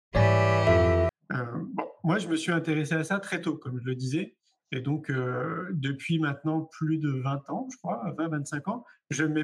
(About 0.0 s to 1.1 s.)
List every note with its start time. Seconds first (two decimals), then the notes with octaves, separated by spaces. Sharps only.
0.15 G#2 E3 G3 G4 C#5 D5 G#5
0.67 F2 F4 A4 E5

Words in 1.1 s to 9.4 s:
bon, moi, je me suis intéressé à ça très tôt, comme je le disais. Et donc, depuis maintenant plus de 20 ans, je crois, 20-25 ans, je ne mets